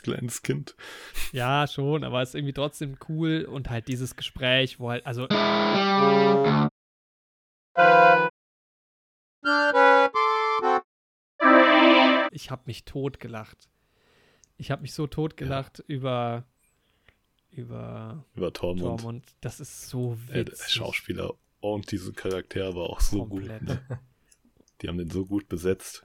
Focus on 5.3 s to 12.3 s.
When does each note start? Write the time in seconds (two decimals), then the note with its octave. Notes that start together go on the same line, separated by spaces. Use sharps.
5.31 G#3 E4
5.74 G3
5.97 C#3
6.46 D2
7.77 D#3 F3 B4 C5 F5
9.45 D4 F6 G6
9.74 C#4 B4
10.15 A4 C6 D6
10.62 C4 F#4 A4
11.39 C4 D#4 E4 D5